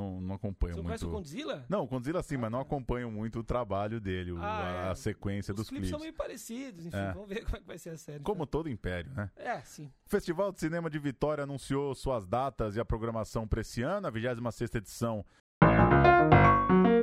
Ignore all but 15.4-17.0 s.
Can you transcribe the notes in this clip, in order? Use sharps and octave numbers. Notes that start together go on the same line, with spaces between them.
A1
A#1
C#2
F4
D#3
G1
C#6
F#3
A#3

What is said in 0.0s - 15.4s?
não, não acompanho Você muito. conhece o Condzilla? Não, o Condzilla sim, Ah, mas não tá. acompanho muito o trabalho dele, Ah, a, é. a sequência Os dos clipes clipes. são meio parecidos, enfim, É. vamos ver como é que vai ser a série. Como todo império, né? É, sim. O Festival de Cinema de Vitória anunciou suas datas e a programação para esse ano. A 26ª edição